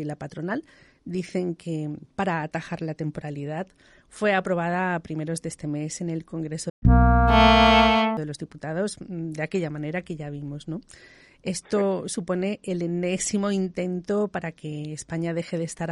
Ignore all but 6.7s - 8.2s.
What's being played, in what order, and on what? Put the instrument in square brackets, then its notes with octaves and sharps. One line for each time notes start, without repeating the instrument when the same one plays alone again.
[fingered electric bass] B1 [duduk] A#3
[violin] A3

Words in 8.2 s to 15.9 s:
de los Diputados mm, de aquella manera que ya vimos, ¿no? Esto supone el enésimo intento para que España deje de estar